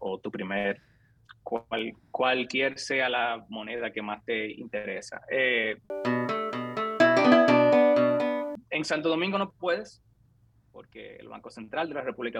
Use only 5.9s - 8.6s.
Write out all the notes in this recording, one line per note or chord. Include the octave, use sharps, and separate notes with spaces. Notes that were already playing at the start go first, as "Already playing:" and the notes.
Already playing: D4 G4
B2
A3
B2
A3
B2 E4
D4 G4
B3
E4
B2 D4
B3
B2
B3